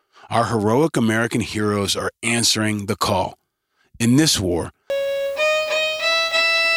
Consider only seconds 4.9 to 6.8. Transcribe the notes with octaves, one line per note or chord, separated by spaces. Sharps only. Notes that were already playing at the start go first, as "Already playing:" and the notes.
Already playing: C#5
D#5
D#5
E5
E5